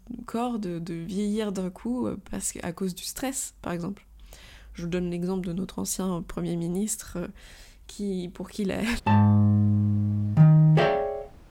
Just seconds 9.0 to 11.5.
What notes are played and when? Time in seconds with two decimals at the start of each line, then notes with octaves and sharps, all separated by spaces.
9.06 G#2 A5
10.37 D#3
10.77 G#4 C#5 D5 E5 F5 G5